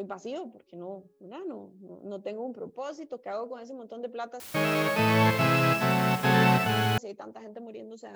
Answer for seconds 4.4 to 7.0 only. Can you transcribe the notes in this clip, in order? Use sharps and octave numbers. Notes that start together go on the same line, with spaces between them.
D#3 G#3 C#5
E5
C#5
C#5
A2 E3 A3 D#5
C#5
C5
C3 E3 G#3 E5
C3 F#3 A3
C3 F#3 A3 G#4
A4
E5
E5
A2 G#3 F#5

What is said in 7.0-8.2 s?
si hay tanta gente muriéndose de